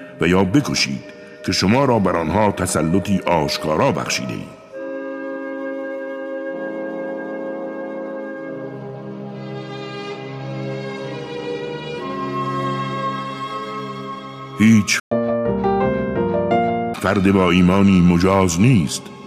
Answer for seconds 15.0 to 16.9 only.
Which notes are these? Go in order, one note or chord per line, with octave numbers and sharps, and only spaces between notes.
A#2 A#3 D5
D5
C2 A#2 G3 A#4
G4
D2 C3 G3 A#3 C5
G2 F3 A#3 A#4
D5
A#2 F3 A#3 F5
F5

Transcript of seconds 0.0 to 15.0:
و یا بکشید که شما را بر آنها تسلطی آشکارا بخشیده. هیچ